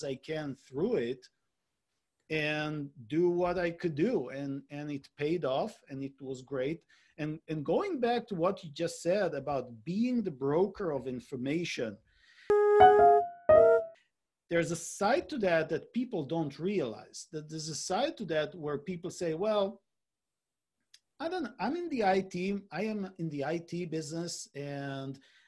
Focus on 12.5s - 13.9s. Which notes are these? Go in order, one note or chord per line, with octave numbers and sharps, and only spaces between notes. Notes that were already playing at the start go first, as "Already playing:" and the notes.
Already playing: G#4
F#5
F5
D#5
A#4 E5